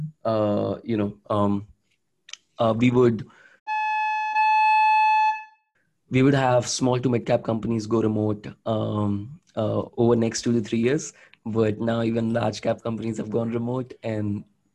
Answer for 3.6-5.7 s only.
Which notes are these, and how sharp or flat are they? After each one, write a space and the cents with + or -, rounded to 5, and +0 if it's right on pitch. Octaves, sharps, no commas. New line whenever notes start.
A5 -40
A5 -30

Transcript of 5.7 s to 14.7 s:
we would have small to mid cap companies go remote um, uh, over next two to three years but now even large cap companies have gone remote and